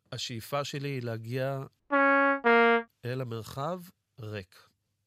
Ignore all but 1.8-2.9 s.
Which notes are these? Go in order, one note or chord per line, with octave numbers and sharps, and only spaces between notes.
C#4
A#3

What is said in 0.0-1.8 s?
השאיפה שלי היא להגיע